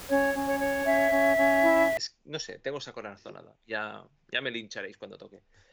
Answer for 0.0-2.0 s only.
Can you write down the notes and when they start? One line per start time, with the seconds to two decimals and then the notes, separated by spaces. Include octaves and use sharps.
0.08 C#4 C#5
0.34 C#4
0.47 C#5
0.59 C#5
0.85 C#4 E5
1.10 C#4
1.36 C#4
1.62 E4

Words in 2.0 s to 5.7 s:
no sé, tengo esa corazonada. Ya, ya me lincharéis cuando toque.